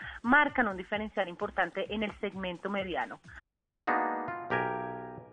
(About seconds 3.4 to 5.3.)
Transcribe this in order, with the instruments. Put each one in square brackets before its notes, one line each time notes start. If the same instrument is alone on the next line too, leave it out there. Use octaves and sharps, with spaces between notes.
[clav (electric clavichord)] G#3 A#3 B3 D4 D#4 F#4
F4
B1 G4 A#4 G#5